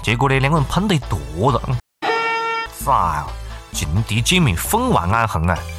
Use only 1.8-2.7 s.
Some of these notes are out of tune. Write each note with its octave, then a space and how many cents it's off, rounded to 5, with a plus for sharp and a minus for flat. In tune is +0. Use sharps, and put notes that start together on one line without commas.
A#4 -40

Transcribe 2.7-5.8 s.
咋呀？情敌见面，分外眼红啊！